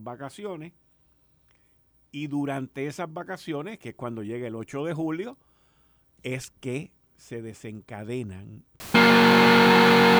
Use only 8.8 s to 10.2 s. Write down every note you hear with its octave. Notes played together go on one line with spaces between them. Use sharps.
F#3 A#3